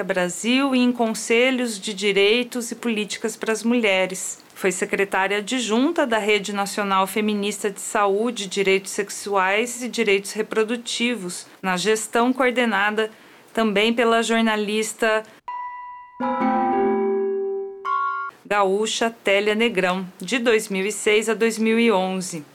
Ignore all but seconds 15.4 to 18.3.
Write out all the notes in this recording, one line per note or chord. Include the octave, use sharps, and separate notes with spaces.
B5
B3 C5 G#5 B5 E6
A3 C4 F4 G5 B5 C#7
G4
C6 C#6 F6